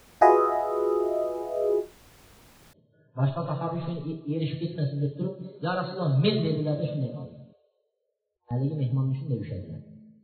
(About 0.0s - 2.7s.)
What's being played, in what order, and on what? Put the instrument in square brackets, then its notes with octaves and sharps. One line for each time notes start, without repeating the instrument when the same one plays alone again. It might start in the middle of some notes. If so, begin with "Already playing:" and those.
[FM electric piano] F4 F#4 G#4 B4 D#5 E5